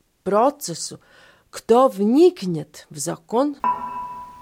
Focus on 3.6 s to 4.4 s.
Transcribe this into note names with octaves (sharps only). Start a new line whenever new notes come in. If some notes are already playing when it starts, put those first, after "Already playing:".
B5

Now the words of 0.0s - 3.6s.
procesu, kto vnikņet v zakon